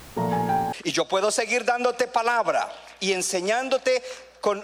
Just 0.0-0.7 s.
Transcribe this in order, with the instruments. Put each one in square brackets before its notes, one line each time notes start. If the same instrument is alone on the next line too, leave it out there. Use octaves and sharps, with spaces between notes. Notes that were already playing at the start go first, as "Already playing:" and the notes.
[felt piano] A#2 F3 A3 A#5
G#5
G5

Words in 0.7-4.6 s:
Y yo puedo seguir dándote palabra y enseñándote